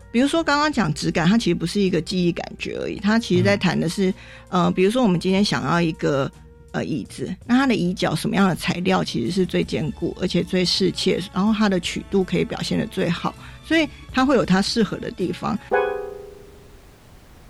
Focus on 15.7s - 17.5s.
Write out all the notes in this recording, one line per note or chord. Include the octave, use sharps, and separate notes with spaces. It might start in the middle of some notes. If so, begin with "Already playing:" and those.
G4 G#4 B4 C5 F#5 G#5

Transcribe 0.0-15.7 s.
比如说，刚刚讲质感，它其实不是一个记忆感觉而已，它其实在谈的是，呃，比如说我们今天想要一个呃椅子，那它的椅脚什么样的材料其实是最坚固，而且最适切，然后它的曲度可以表现的最好，所以它会有它适合的地方。